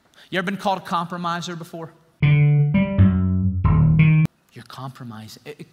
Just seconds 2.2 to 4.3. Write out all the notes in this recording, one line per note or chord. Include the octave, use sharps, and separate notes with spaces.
D3
G3
F#2
D#1
D#3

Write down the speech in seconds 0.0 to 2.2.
You ever been called a compromiser before?